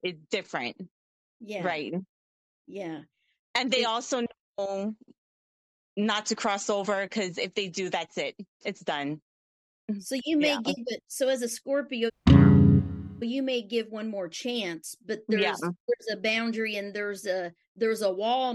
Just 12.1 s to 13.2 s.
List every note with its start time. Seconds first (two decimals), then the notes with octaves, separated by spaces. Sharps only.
12.27 E2
12.30 C#3
12.32 G2